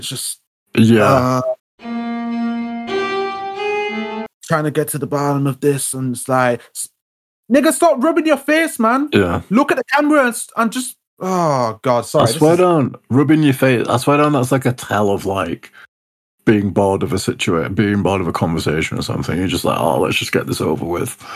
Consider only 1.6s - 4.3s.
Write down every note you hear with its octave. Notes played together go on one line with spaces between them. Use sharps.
A#3
A#3
G4
G#4
A3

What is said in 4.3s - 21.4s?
trying to get to the bottom of this." And it's like, nigga, stop rubbing your face, man. yeah. Look at the camera and, and just, oh god, sorry. I swear is- down, rubbing your face. I swear down, that's like a tell of like being bored of a situation, being bored of a conversation or something. You're just like, oh, let's just get this over with.